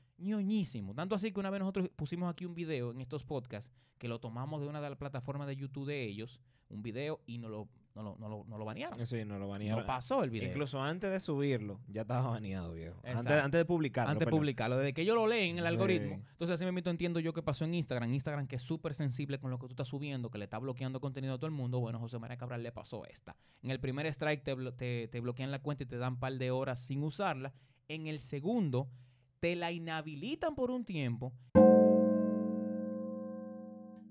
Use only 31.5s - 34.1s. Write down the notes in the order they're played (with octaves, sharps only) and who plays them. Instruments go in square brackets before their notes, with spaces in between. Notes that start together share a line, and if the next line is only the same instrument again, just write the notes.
[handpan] G3 A3 D#4 [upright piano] C5 F#5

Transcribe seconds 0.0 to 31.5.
ñoñísimo. Tanto así que una vez nosotros pusimos aquí un video en estos podcasts que lo tomamos de una de las plataformas de YouTube de ellos, un video, y no lo, no lo, no lo, no lo banearon. Sí, no lo banearon. No pasó el video. Incluso antes de subirlo, ya estaba baneado, viejo. Antes, antes de publicarlo. Antes de publicarlo, desde que ellos lo leen en el Sí. algoritmo. Entonces, así mismo entiendo yo que pasó en Instagram. Instagram, que es súper sensible con lo que tú estás subiendo, que le está bloqueando contenido a todo el mundo. Bueno, José María Cabral le pasó esta. En el primer strike te, te, te bloquean la cuenta y te dan un par de horas sin usarla. En el segundo, te la inhabilitan por un tiempo